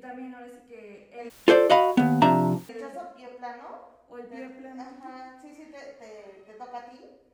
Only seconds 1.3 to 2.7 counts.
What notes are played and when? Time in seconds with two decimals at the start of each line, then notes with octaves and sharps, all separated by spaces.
1.48 F4 A4 C5 D5
1.70 F#4 D#5 F5 B5
1.97 D#2 B3
2.22 C3 F3 D4 E5 A#5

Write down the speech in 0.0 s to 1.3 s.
también ahora sí que... ¿El,